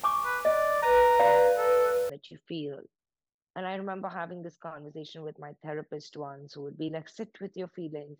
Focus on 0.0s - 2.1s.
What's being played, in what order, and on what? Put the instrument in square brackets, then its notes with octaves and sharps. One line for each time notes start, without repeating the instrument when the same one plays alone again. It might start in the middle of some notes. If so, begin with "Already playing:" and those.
[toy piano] G#5 C#6 D6
[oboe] B4
[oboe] D5 [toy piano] D#5
[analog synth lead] B4 [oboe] A#5
[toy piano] D5 F5 B5
[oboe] A4